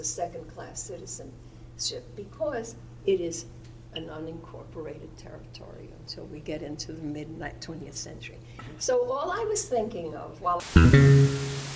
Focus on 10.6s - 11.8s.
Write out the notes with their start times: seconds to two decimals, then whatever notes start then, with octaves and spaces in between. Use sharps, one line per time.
10.76 E2
10.84 B2
10.93 C#3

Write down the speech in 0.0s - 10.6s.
a second class citizenship because it is an unincorporated territory until we get into the mid 20th century. So, all I was thinking of while